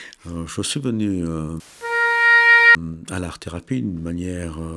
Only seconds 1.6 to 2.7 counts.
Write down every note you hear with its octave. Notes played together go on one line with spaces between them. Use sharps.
A#4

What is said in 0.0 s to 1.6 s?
euh, je suis venu